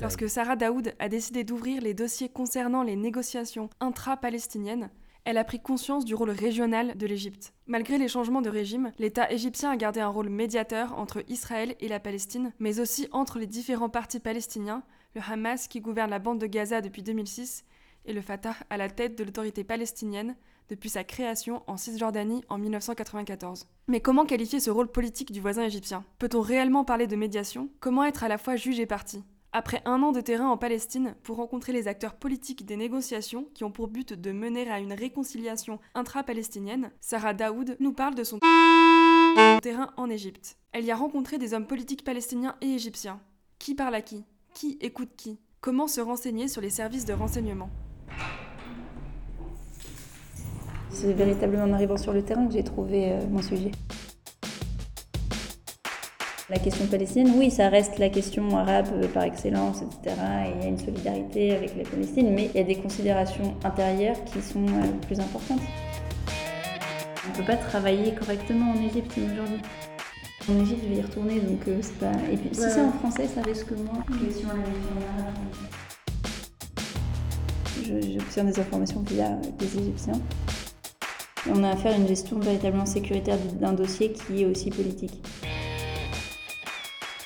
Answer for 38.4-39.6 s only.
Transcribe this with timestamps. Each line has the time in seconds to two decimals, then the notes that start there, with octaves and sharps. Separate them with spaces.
38.43 E4
39.37 A3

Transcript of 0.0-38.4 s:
Lorsque Sarah Daoud a décidé d'ouvrir les dossiers concernant les négociations intra-palestiniennes, elle a pris conscience du rôle régional de l'Égypte. Malgré les changements de régime, l'État égyptien a gardé un rôle médiateur entre Israël et la Palestine, mais aussi entre les différents partis palestiniens, le Hamas qui gouverne la bande de Gaza depuis 2006 et le Fatah à la tête de l'autorité palestinienne depuis sa création en Cisjordanie en 1994. Mais comment qualifier ce rôle politique du voisin égyptien? Peut-on réellement parler de médiation? Comment être à la fois juge et parti? Après un an de terrain en Palestine pour rencontrer les acteurs politiques des négociations qui ont pour but de mener à une réconciliation intra-palestinienne, Sarah Daoud nous parle de son